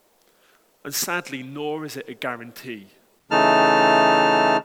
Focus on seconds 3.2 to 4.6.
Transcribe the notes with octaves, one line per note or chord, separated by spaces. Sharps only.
C#3 E3 A3 D#4 A5 F6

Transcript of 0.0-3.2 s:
And sadly, nor is it a guarantee